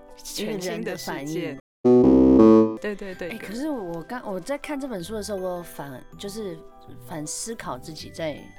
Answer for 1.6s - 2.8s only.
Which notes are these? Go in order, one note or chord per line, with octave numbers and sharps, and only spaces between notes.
B2
C2
A2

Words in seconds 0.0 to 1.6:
全新的反应。